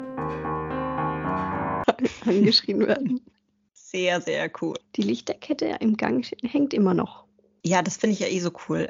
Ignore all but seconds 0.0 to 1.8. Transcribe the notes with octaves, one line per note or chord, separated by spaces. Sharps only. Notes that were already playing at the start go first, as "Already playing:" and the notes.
Already playing: C4
D#2
D#2
C4
D#2
F#2
G#1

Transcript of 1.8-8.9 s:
angeschrien werden. Sehr, sehr cool. Die Lichterkette im Gang hängt immer noch. Ja, das finde ich ja eh so cool.